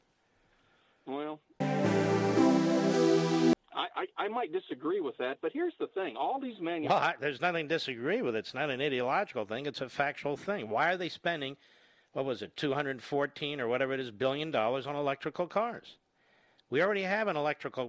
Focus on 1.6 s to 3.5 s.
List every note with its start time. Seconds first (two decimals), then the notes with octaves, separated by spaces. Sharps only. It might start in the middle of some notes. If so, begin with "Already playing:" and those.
Already playing: D3 G3 C4
1.84 A2 E3 G3 D4 G4
2.37 E3 G3 C4 E4
2.89 E3 B3 E4 G4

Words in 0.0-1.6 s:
Well,